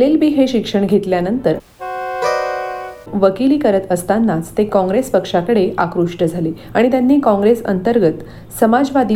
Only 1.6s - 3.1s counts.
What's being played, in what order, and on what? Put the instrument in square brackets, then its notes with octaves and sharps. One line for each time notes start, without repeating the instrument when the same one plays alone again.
[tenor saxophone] F#4 [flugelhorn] C5
[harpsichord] B4 D5 D#5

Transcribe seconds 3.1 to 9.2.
वकिली करत असतानाच ते काँग्रेस पक्षाकडे आकृष्ट झाले आणि त्यांनी काँग्रेस अंतर्गत समाजवादी